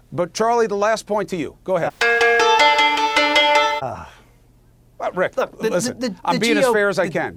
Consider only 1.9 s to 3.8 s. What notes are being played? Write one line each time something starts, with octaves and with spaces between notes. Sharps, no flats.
A#3
A#3
A4
D4
D4
A4
D4
D4
A4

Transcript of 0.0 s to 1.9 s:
But Charlie, the last point to you. Go ahead.